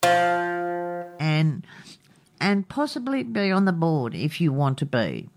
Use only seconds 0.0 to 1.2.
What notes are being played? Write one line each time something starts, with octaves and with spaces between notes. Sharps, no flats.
F3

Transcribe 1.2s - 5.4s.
and and possibly be on the board if you want to be.